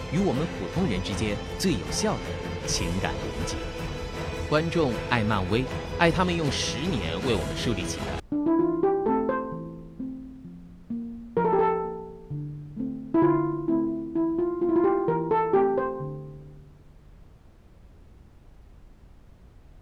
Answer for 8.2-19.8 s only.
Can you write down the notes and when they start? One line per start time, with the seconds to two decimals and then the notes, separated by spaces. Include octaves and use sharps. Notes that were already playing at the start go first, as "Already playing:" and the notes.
8.32 D4
8.46 E4
8.59 E3 F4
8.83 G4
9.06 A3 C4 A4
9.29 C5
9.52 E3
9.99 A3 C4
10.45 F3
10.90 A#3
11.37 F3 A#4
11.44 A4
11.53 G4
11.59 A4
11.83 A#3
12.30 D3
12.77 A3 C4
13.14 E4
13.22 D3 F4
13.68 A3 C4 E4
14.15 E3 E4
14.39 F4
14.61 A3 C4 F4
14.69 E4
14.76 F4
14.84 G4
15.08 E3 A#4
15.31 A4
15.53 A3 C4 G4
15.78 C5
16.00 D3